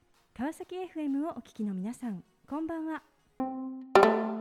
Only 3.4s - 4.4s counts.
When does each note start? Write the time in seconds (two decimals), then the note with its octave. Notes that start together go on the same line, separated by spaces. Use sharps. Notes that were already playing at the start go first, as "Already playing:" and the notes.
Already playing: C4
3.95 G3
4.03 A3